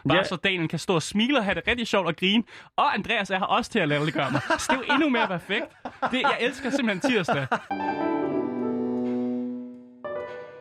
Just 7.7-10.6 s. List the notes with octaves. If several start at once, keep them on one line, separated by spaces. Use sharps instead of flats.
G2 G5
A5
D3 G5
E4
D3
G4
D3
B2 E4
A4
D5
B4